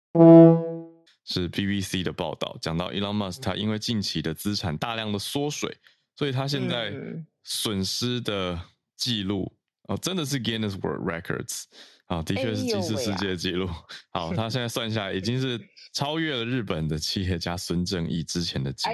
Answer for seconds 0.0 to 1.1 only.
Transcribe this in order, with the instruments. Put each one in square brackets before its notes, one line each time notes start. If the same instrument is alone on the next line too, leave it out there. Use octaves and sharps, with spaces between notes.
[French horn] E3